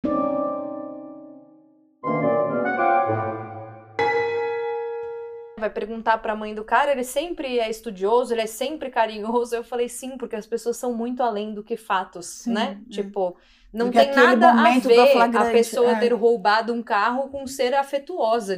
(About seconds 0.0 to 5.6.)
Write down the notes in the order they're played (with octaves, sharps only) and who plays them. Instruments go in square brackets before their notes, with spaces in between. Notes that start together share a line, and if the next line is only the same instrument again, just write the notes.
[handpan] C4 C#4 D#4 D5
[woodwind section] D2 B2 D#3 A#3 C#4 C6
F#2 A#2 D5
B2 G#3 A#3 B3 C#4
F#5
F4 C5 C#5 F5 G5 D6
A2
[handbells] A#4 [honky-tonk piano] G#5 B6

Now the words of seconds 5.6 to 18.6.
Vai perguntar pra mãe do cara, ele sempre é estudioso, ele é sempre carinhoso. Eu falei sim, porque as pessoas são muito além do que fatos, Sim, né? é. Tipo, não Porque tem nada a ver a pessoa é. ter roubado um carro com ser afetuosa.